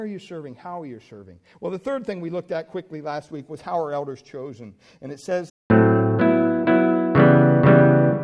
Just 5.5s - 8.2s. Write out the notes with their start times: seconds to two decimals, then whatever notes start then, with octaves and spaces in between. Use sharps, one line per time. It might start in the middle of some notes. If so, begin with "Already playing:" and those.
5.70 A2 F#3 A3 C4
6.19 F#3 B3 E4
6.67 F#3 B3 E4
7.15 C#3 E3 G3 B3
7.63 C#3 E3 G3 B3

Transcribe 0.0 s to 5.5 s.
are you serving? How are you serving? Well, the third thing we looked at quickly last week was how are elders chosen? And it says